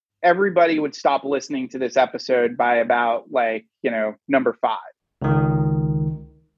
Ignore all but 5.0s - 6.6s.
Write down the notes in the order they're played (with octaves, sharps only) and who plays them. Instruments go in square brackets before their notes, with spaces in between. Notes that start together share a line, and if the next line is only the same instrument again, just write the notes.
[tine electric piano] C#2 D#3